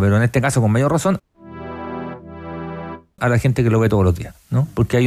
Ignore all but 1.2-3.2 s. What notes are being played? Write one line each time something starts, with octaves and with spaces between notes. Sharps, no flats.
E2 B2 G3 E4
E2 E3 G3 E4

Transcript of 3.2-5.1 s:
a la gente que lo ve todos los días, ¿no? Porque hay